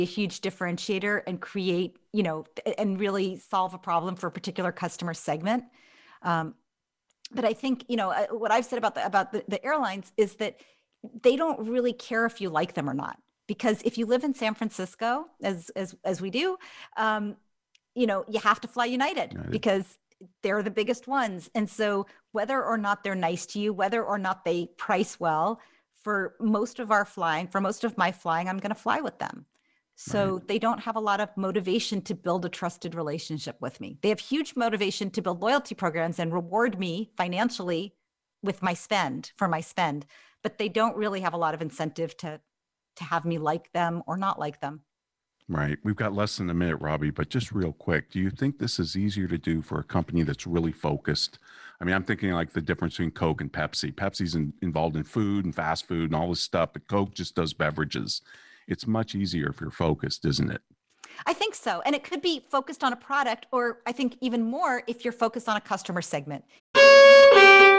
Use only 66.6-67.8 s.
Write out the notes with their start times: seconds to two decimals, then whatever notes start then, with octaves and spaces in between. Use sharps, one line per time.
66.76 C#5
67.33 G4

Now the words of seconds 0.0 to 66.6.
a huge differentiator and create, you know, and really solve a problem for a particular customer segment. Um, but I think, you know, uh, what I've said about the about the, the airlines is that they don't really care if you like them or not, because if you live in San Francisco, as as as we do, um, you know, you have to fly United, United. because they're the biggest ones. And so whether or not they're nice to you, whether or not they price well, for most of our flying, for most of my flying, I'm going to fly with them. So right. they don't have a lot of motivation to build a trusted relationship with me. They have huge motivation to build loyalty programs and reward me financially with my spend for my spend, but they don't really have a lot of incentive to to have me like them or not like them. Right. We've got less than a minute, Robbie, but just real quick, do you think this is easier to do for a company that's really focused? I mean, I'm thinking like the difference between Coke and Pepsi. Pepsi's in, involved in food and fast food and all this stuff, but Coke just does beverages it's much easier if you're focused, isn't it? I think so. And it could be focused on a product, or I think even more if you're focused on a customer segment.